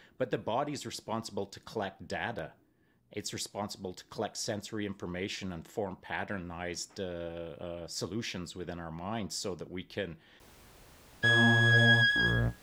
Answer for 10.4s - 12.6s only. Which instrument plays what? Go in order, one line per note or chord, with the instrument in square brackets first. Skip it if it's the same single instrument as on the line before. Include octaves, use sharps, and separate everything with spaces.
[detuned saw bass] A#2 [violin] G#6
[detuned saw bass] A#1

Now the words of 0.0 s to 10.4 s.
But the body is responsible to collect data. It's responsible to collect sensory information and form patternized uh, uh, solutions within our minds so that we can